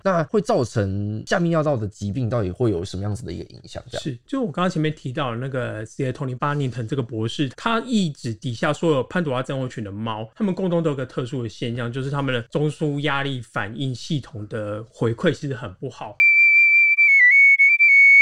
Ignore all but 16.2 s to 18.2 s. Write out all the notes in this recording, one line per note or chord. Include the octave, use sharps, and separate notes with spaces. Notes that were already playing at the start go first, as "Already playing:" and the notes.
Already playing: D7
D7
C#7
B6
C#7
C#7
D7
D7
C#7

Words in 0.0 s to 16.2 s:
那会造成下泌尿道的疾病，到底会有什么样子的一个影响？这样是，就我刚刚前面提到的那个 C. A. Tony Barnington 这个博士，他一直底下所有潘朵拉症候群的猫，它们共同都有个特殊的现象，就是它们的中枢压力反应系统的回馈其实很不好。